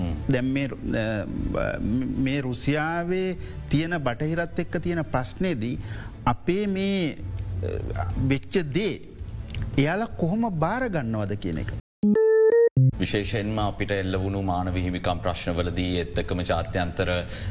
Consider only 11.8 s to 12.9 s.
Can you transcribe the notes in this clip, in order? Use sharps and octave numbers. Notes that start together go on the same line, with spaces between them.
G#3
A4
A#4
C3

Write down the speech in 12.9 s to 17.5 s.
විශේෂෙන්ම අපිට එල්ල වුණු මානව හිමිකම් ප්‍රශ්නවලදී එත්තකම ජාත්‍යන්තර